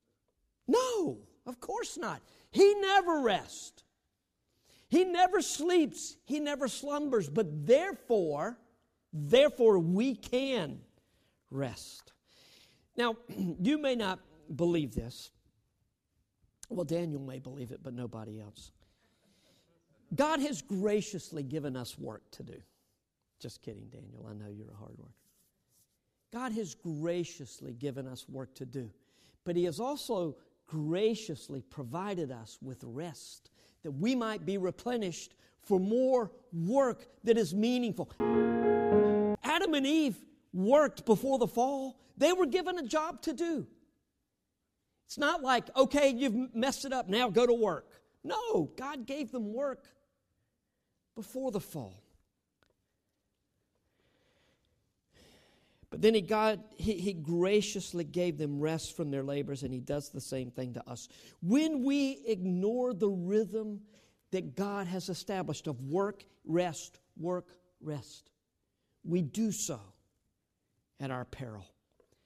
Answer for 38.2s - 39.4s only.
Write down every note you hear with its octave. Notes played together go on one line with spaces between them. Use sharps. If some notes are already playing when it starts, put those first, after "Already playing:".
Already playing: A#3 F4 G#4
G#4
G#4
G#3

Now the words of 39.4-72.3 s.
Adam and Eve worked before the fall, they were given a job to do. It's not like, okay, you've messed it up, now go to work. No, God gave them work before the fall. But then he, God, he, he graciously gave them rest from their labors, and He does the same thing to us. When we ignore the rhythm that God has established of work, rest, work, rest, we do so at our peril.